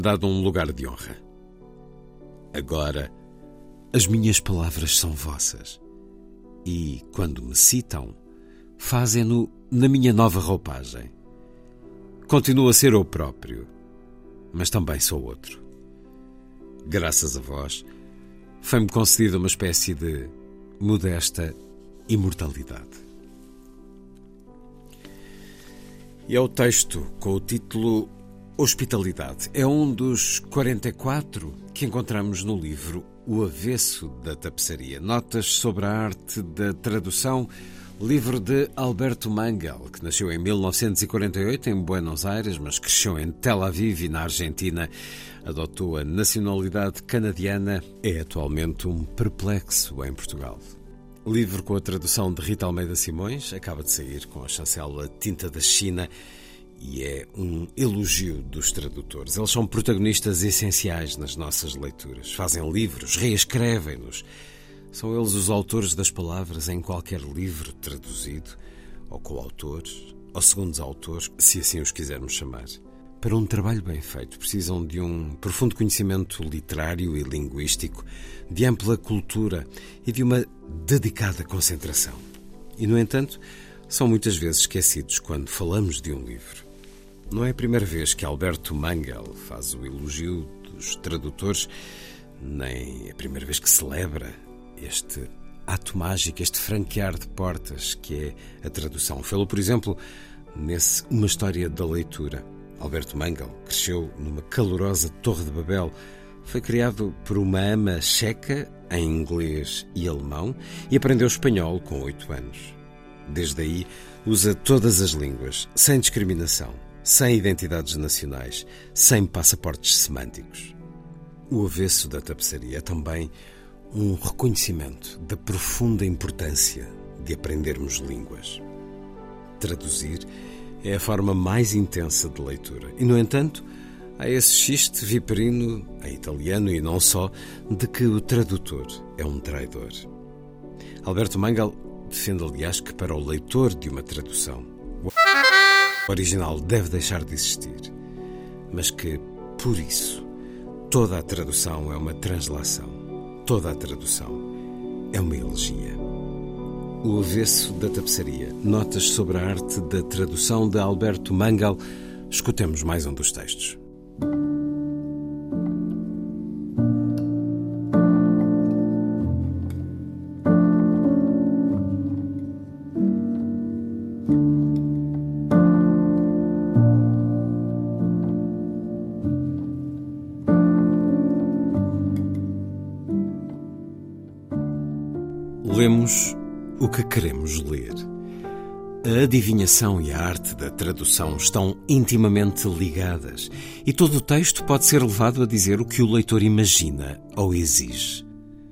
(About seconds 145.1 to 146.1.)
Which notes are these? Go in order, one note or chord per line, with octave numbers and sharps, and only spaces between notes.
E5
G4
C#4
C5
G4